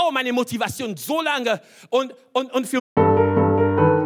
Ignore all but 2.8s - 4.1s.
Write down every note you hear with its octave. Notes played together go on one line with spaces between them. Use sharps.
G2 A4
A#4
G2 A4
A#4
D#3 A4 B4